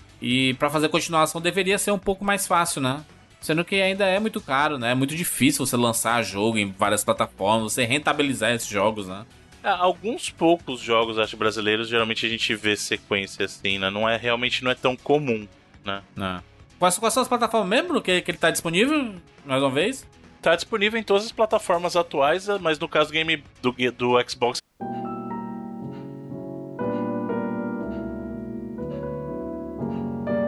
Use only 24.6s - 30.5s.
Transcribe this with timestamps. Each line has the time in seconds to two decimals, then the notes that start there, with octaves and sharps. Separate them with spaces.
24.80 B2 G3 A#3 E4 G5
25.05 E6
25.30 B2 G3 A#3 E4 A#5
25.79 C#3 F#3 C#4 E4
26.29 C#3 F#3 C#4 E4
26.79 A#2 G3 B3 D4 B4
27.29 A#2 G3 B3 D4 A#4
27.78 C#2 B2 A#3 E4
28.28 C#2 B2 A#3 E4
28.78 D2 D3 F#3 B3 E4 B4
28.91 C#5
29.03 B4
29.28 D2 D3 F#3 B3 E4
29.78 F#2 C#3 G3 A#3
30.27 C#3 G3 A#3 D5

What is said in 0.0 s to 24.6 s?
e pra fazer continuação deveria ser um pouco mais fácil, né? Sendo que ainda é muito caro, né? É muito difícil você lançar jogo em várias plataformas, você rentabilizar esses jogos, né? É, alguns poucos jogos, acho, brasileiros, geralmente a gente vê sequência assim, né? Não é, realmente não é tão comum, né? né? Quais, quais são as plataformas mesmo que, que ele tá disponível, mais uma vez? Tá disponível em todas as plataformas atuais, mas no caso do, game, do, do Xbox